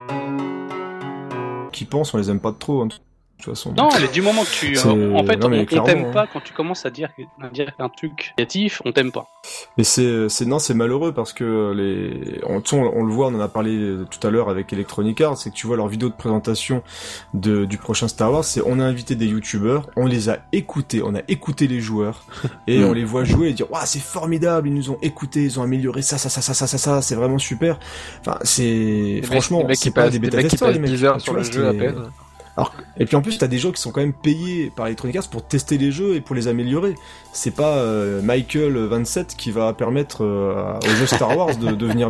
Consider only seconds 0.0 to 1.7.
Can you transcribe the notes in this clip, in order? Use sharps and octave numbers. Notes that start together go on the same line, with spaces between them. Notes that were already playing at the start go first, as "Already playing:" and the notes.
Already playing: B2
C#3 C#4
F#3
F#3
C#3
B2